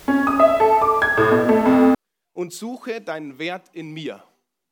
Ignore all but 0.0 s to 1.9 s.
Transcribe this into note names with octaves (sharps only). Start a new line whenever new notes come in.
C#4
D#6
E5
A4
D6
G#6
A2
B2
A3
F2